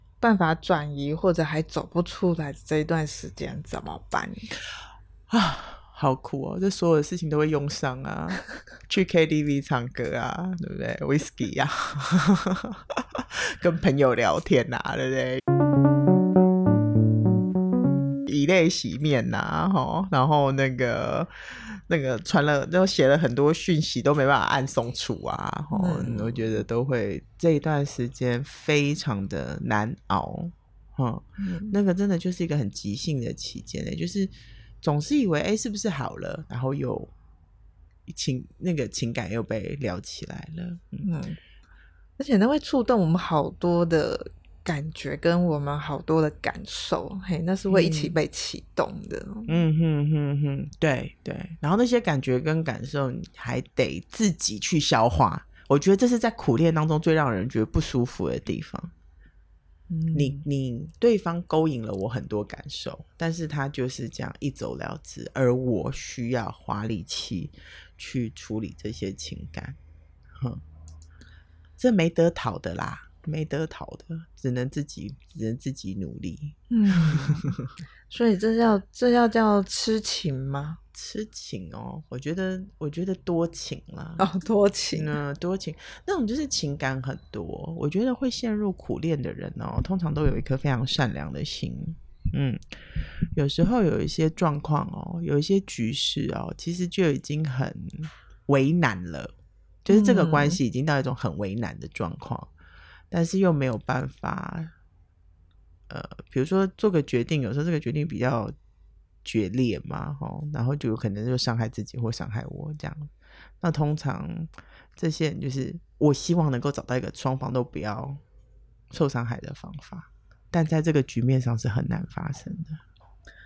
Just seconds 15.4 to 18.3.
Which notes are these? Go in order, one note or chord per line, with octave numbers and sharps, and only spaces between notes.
C#3 F4
D4
C#3 C#4
D4
F#3
F#3
A2 D4
A2
F#3
F#3
B3
C#3 C#4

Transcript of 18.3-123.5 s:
以泪洗面呐、啊，吼，然后那个那个传了，都写了很多讯息，都没办法按送出啊，吼、嗯，我觉得都会这一段时间非常的难熬，哈、嗯，那个真的就是一个很急性的期间呢，就是总是以为哎，是不是好了，然后又。情那个情感又被聊起来了，嗯，嗯，而且那会触动我们好多的感觉，跟我们好多的感受，嘿，那是会一起被启动的，嗯哼哼哼，对对，然后那些感觉跟感受，你还得自己去消化，我觉得这是在苦练当中最让人觉得不舒服的地方。你你对方勾引了我很多感受，但是他就是这样一走了之，而我需要花力气去处理这些情感，哼，这没得讨的啦，没得讨的，只能自己只能自己努力。嗯，所以这叫这要叫痴情吗？痴情哦，我觉得，我觉得多情啦，哦，多情啊，多情，那种就是情感很多。我觉得会陷入苦恋的人哦，通常都有一颗非常善良的心。嗯，有时候有一些状况哦，有一些局势哦，其实就已经很为难了，就是这个关系已经到一种很为难的状况，但是又没有办法。呃，比如说做个决定，有时候这个决定比较。决裂嘛，吼，然后就有可能就伤害自己或伤害我这样。那通常这些人就是我希望能够找到一个双方都不要受伤害的方法，但在这个局面上是很难发生的。